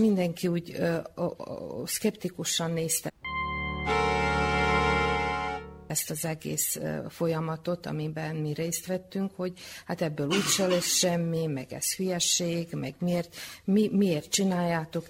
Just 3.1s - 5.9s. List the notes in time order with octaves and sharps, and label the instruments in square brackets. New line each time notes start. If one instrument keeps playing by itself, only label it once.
[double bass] D2 F#3 [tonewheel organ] C6
[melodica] C#4 F#5 [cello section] A4 A#4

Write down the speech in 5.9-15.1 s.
ezt az egész folyamatot, amiben mi részt vettünk, hogy hát ebből úgyse lesz semmi, meg ez hülyeség, meg miért, mi, miért csináljátok